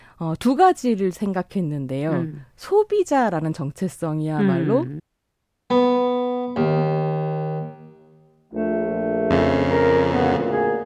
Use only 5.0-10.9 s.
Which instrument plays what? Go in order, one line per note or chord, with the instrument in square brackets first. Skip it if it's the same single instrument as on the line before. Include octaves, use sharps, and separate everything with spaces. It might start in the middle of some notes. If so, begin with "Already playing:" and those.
[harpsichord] B3
D#2
[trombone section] A#1 [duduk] A3
[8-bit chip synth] F2 C#3
[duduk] A#4
[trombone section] D2 A#2 A#3 [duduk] B3
[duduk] G#4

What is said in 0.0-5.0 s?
어, 두 가지를 생각했는데요. 음. 소비자라는 정체성이야말로 음.